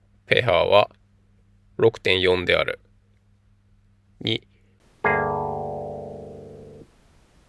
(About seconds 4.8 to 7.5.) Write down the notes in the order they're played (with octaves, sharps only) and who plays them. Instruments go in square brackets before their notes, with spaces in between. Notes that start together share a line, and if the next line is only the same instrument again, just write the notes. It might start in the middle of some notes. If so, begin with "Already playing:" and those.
[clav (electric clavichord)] D2 G2 A#3 G#4